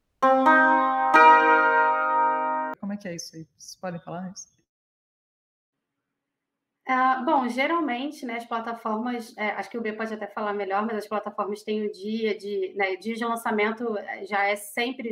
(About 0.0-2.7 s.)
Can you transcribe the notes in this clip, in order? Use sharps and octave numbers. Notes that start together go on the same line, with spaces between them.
C4
D#4
D#4 A#4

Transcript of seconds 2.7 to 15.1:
Como é que é isso aí? Vocês podem falar isso? Uh, bom, geralmente, né, as plataformas, é, acho que o B pode até falar melhor, mas as plataformas têm o dia de, né, dia de lançamento é, já é sempre,